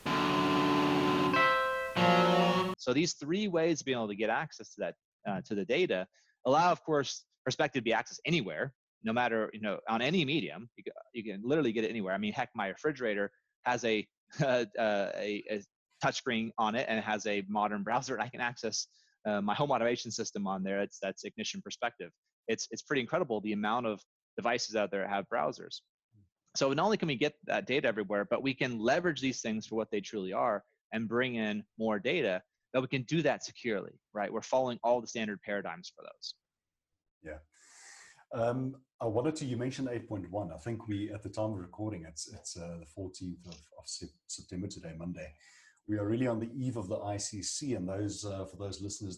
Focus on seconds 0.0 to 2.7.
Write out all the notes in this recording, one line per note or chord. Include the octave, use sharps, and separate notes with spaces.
F#2 D3
C5 E5
A#2 F3 F#3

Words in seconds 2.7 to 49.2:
So these three ways of being able to get access to that uh, to the data allow, of course, perspective to be accessed anywhere, no matter you know on any medium. You can, you can literally get it anywhere. I mean, heck, my refrigerator has a uh, a, a touchscreen on it and it has a modern browser and I can access uh, my home automation system on there. It's that's Ignition Perspective. It's it's pretty incredible the amount of devices out there have browsers. So not only can we get that data everywhere, but we can leverage these things for what they truly are and bring in more data. That we can do that securely, right? We're following all the standard paradigms for those. Yeah. Um, I wanted to, you mentioned 8.1. I think we, at the time of recording, it's, it's uh, the 14th of, of September today, Monday we are really on the eve of the ICC, and those uh, for those listeners